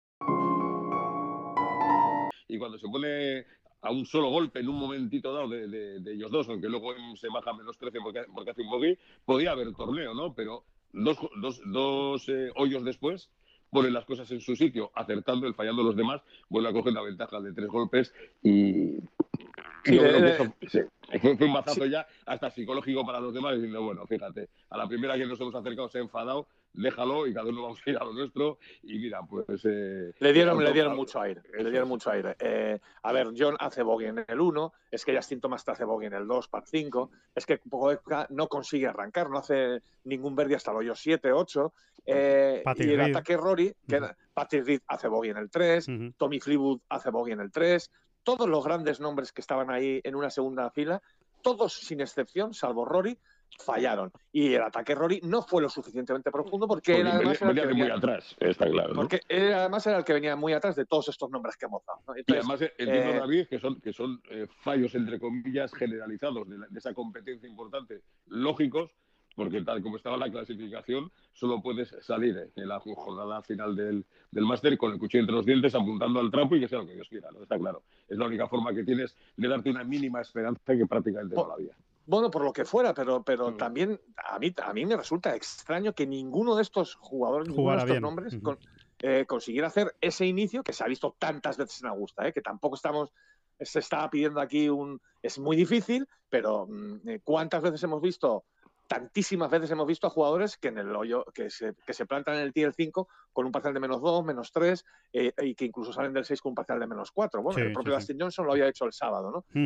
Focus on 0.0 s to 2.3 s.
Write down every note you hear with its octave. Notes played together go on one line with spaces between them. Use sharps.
C#6
C#3 F3 G#3 C6
C#6
C#6
B5
A5
A#5